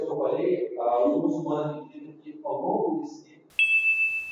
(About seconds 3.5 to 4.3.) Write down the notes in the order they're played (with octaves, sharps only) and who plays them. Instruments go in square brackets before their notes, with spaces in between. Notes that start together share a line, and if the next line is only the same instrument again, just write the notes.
[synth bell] E7